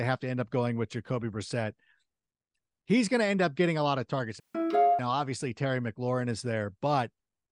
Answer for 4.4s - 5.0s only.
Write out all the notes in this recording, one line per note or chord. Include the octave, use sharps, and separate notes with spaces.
E4
G#4 C#5 F5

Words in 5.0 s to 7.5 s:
Now, obviously, Terry McLaurin is there, but